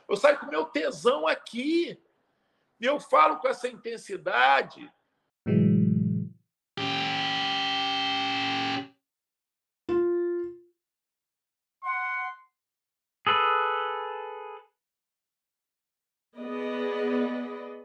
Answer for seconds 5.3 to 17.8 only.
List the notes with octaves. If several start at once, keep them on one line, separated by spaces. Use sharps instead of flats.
A2 C3 E3 F#3 G#3
C#4 G4
F4
F#5 C6
G#4 A4 B4
B3 G#4 B4 D5 D#5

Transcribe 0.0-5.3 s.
Eu saio com o meu tesão aqui. E eu falo com essa intensidade,